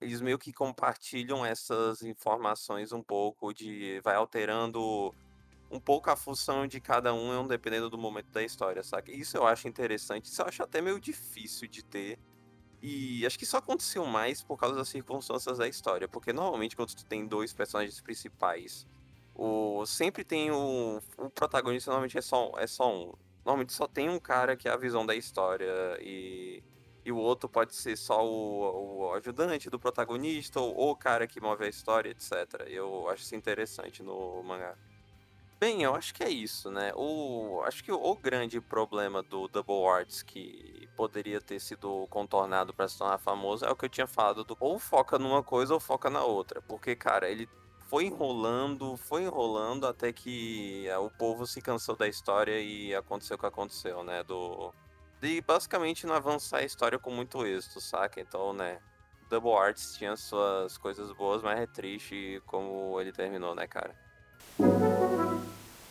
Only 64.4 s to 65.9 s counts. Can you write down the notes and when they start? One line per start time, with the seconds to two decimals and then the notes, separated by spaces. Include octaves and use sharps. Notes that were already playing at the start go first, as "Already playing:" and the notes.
64.59 G#2 F#3 B3 G#4
64.80 A4
64.99 F#4
65.10 F#4
65.17 E4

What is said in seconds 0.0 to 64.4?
eles meio que compartilham essas informações um pouco de vai alterando um pouco a função de cada um, dependendo do momento da história, sabe? Isso eu acho interessante, isso eu acho até meio difícil de ter. E acho que isso aconteceu mais por causa das circunstâncias da história, porque normalmente quando tu tem dois personagens principais o, sempre tem o, o protagonista, normalmente é só, é só um. Normalmente só tem um cara que é a visão da história e, e o outro pode ser só o, o ajudante do protagonista ou o cara que move a história, etc. Eu acho isso interessante no mangá. Bem, eu acho que é isso, né? O, acho que o grande problema do Double Arts que poderia ter sido contornado para se tornar famoso é o que eu tinha falado do ou foca numa coisa ou foca na outra. Porque, cara, ele foi enrolando, foi enrolando até que eh, o povo se cansou da história e aconteceu o que aconteceu, né? Do de basicamente não avançar a história com muito êxito, saca? Então, né? Double Arts tinha suas coisas boas, mas é triste como ele terminou, né, cara?